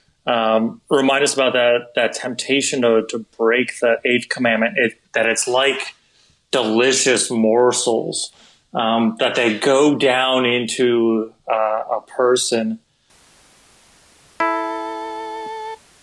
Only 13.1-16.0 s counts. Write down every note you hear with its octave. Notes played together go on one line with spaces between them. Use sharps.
E4 A4